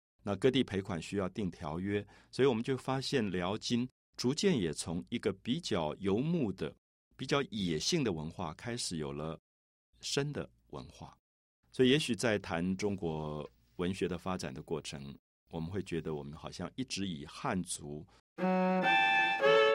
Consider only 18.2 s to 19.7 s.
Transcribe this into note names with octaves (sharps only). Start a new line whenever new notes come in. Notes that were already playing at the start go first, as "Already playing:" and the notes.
F#3
G5 A5
A4 C#5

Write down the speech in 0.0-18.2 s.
那割地赔款需要定条约，所以我们就发现辽金逐渐也从一个比较游牧的。比较野性的文化开始有了深的文化，所以也许在谈中国文学的发展的过程，我们会觉得我们好像一直以汉族